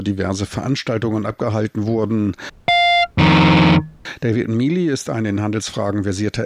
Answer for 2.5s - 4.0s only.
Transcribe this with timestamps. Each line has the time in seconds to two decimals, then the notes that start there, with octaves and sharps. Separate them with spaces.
2.69 F5
3.18 F2 D#3